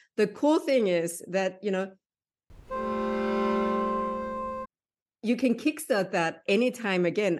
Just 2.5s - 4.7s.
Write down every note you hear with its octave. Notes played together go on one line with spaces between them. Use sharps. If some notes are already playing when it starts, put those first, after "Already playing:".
G3 A3 F4 C5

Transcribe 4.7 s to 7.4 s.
you can kickstart that anytime again.